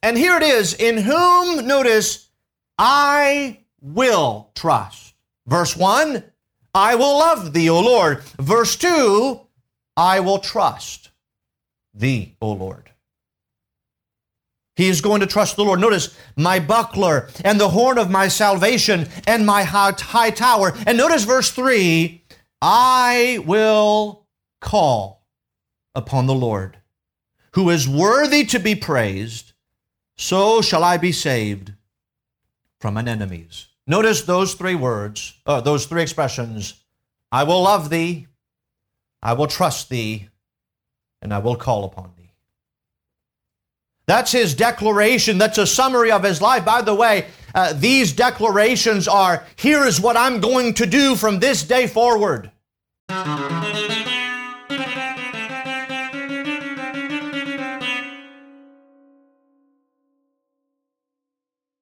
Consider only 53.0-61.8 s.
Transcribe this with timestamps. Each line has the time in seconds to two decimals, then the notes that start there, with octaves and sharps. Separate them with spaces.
53.09 F#3
53.25 D3
53.37 C#3
53.49 E3
53.62 G#3
53.73 G#3
53.89 A3
54.06 B3
54.70 C#4
54.78 C4
54.86 B3
54.95 C4
55.17 B3
55.33 A3
55.49 C4
55.65 C4
55.89 C4
56.13 C#4
56.29 C#4
56.45 D4
56.61 C#4
56.77 C4
56.94 C#4
57.10 D4
57.21 D4
57.33 C#4
57.46 C#4
57.58 C4
57.81 B3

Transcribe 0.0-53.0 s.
And here it is, in whom, notice, I will trust. Verse 1, I will love thee, O Lord. Verse 2, I will trust thee, O Lord. He is going to trust the Lord. Notice, my buckler and the horn of my salvation and my high tower. And notice verse 3 I will call upon the Lord, who is worthy to be praised. So shall I be saved from my enemies. Notice those three words, uh, those three expressions I will love thee, I will trust thee, and I will call upon thee. That's his declaration. That's a summary of his life. By the way, uh, these declarations are here is what I'm going to do from this day forward.